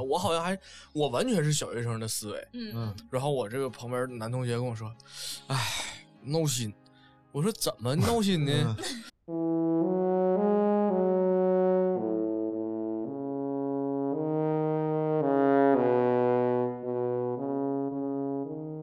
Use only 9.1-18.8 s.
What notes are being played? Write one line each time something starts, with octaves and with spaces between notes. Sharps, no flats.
E3
F#3
G#3
F#3
A2
A2
C#3
D#3
C#3
B2
B2
C#3
C#3
D#3